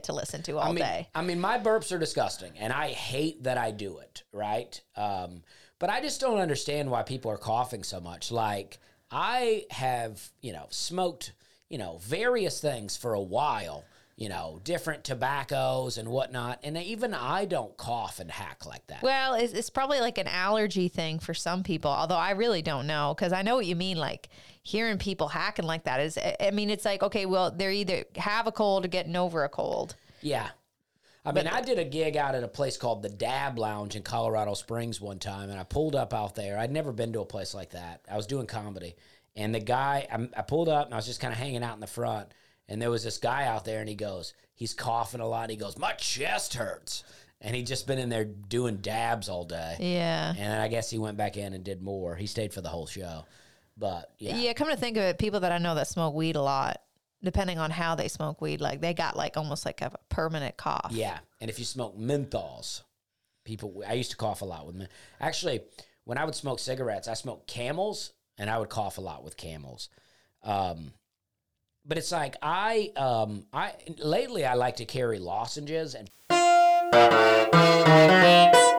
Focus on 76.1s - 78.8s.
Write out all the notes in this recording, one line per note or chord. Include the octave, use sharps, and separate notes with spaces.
F4
A#2
A2
E3
D#3
F#3
F3
B4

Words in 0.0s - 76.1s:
to listen to all I mean, day. I mean, my burps are disgusting, and I hate that I do it. Right, um, but I just don't understand why people are coughing so much. Like I have, you know, smoked, you know, various things for a while. You know, different tobaccos and whatnot, and even I don't cough and hack like that. Well, it's, it's probably like an allergy thing for some people, although I really don't know because I know what you mean. Like hearing people hacking like that is, I mean, it's like, okay, well, they're either have a cold or getting over a cold. Yeah. I mean, I did a gig out at a place called the Dab Lounge in Colorado Springs one time, and I pulled up out there. I'd never been to a place like that. I was doing comedy, and the guy, I, I pulled up and I was just kind of hanging out in the front, and there was this guy out there, and he goes, he's coughing a lot. He goes, my chest hurts, and he'd just been in there doing dabs all day. Yeah. And I guess he went back in and did more. He stayed for the whole show, but yeah, Yeah, come to think of it, people that I know that smoke weed a lot, depending on how they smoke weed, like they got like almost like a permanent cough. Yeah, and if you smoke menthols, people. I used to cough a lot with men. Actually, when I would smoke cigarettes, I smoked Camels, and I would cough a lot with Camels. Um, but it's like I, um, I lately I like to carry lozenges and